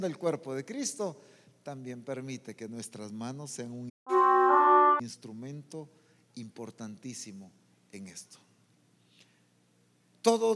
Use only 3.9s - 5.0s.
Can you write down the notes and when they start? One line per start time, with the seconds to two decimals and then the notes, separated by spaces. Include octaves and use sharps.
4.09 C4 F#4
4.50 D4